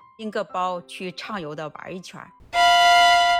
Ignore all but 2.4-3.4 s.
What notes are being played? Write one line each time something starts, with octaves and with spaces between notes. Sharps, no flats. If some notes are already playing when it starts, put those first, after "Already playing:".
F5 B5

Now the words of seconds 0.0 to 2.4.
拎个包去畅游的玩一圈，